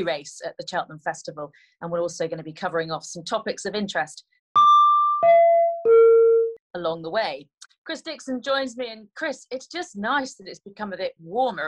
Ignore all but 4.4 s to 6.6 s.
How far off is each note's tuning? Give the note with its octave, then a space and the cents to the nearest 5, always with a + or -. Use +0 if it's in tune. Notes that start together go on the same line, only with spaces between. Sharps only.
D6 +10
E5 +45
A#4 -35